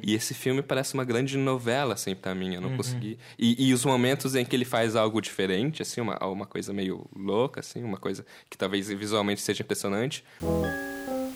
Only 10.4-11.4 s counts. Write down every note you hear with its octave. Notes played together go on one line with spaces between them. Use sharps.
E2 E3 G#3
C#4 G4 G#6
C4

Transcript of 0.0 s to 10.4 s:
E esse filme parece uma grande novela, assim, pra mim. Eu não Uhum. consegui... E, e os momentos em que ele faz algo diferente, assim, uma, uma coisa meio louca, assim, uma coisa que talvez visualmente seja impressionante.